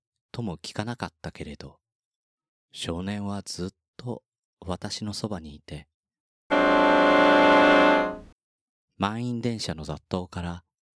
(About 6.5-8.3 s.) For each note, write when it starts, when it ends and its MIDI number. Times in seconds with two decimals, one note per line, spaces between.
6.51 8.21 53
6.51 8.21 54
6.51 8.21 56
6.51 8.21 60
6.51 8.21 62